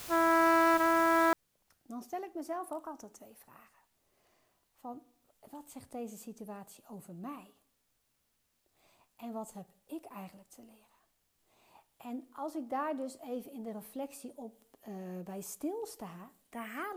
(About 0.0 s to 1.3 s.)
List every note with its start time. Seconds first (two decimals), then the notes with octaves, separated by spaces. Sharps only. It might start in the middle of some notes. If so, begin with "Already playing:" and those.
0.11 E4
0.79 E4